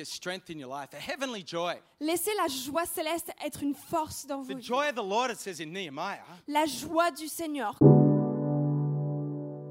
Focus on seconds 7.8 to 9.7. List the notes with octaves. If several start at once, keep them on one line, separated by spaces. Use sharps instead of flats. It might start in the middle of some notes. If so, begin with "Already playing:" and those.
D3 G#3 B3 D4 F#4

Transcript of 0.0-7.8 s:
a strength in your life, a heavenly joy. Laissez la joie céleste être une force dans vos The vies. joy of the Lord, it says in Nehemiah, La joie du Seigneur